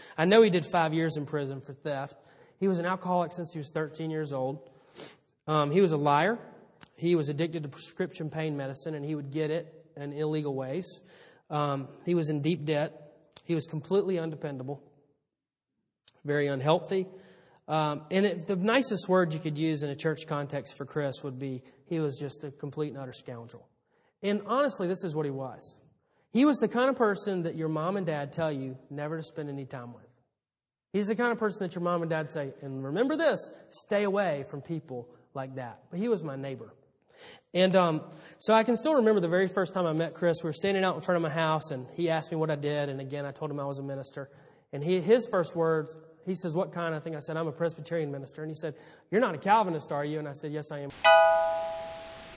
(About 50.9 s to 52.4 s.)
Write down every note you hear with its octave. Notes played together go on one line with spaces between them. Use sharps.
E5 G#5 B5 D#6 F#6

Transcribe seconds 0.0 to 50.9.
I know he did five years in prison for theft. He was an alcoholic since he was 13 years old. Um, he was a liar. He was addicted to prescription pain medicine, and he would get it in illegal ways. Um, he was in deep debt. He was completely undependable, very unhealthy. Um, and if the nicest word you could use in a church context for Chris would be he was just a complete and utter scoundrel. And honestly, this is what he was. He was the kind of person that your mom and dad tell you never to spend any time with. He's the kind of person that your mom and dad say, and remember this, stay away from people like that. But he was my neighbor. And um, so I can still remember the very first time I met Chris. We were standing out in front of my house, and he asked me what I did. And again, I told him I was a minister. And he, his first words, he says, What kind? I think I said, I'm a Presbyterian minister. And he said, You're not a Calvinist, are you? And I said, Yes, I am.